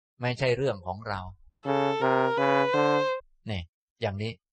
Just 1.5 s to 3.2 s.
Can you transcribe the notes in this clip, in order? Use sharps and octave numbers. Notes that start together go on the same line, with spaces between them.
C#3 A4
C3 A#4
C#3 B4
D3 C5